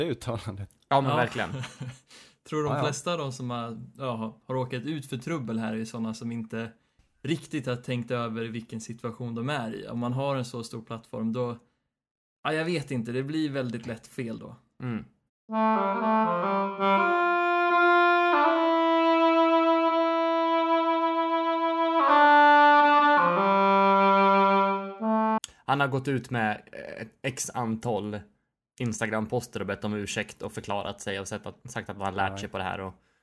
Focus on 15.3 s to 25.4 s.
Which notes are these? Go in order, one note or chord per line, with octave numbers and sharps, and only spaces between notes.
A3
G3
A#3
A3
F3
G3
G3
F4
F4
D4
E4
E4
C#4
D4
D4
D4
F3
G3
A3